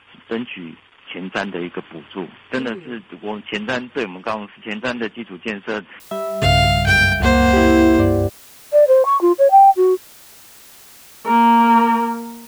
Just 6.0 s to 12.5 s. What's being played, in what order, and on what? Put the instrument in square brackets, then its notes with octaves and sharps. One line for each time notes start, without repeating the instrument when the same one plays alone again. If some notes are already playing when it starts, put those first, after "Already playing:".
[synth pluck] G3 E5
[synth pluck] B1 G2 C#3 [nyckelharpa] F5
[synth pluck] F#2 [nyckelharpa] G5
[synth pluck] C#2 F#5 [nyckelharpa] A#3 C5
[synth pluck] E4 G4
G2 D5
[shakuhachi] D5
C5
C#6
F4
C#5
G5
F#4
[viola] A#3 A#4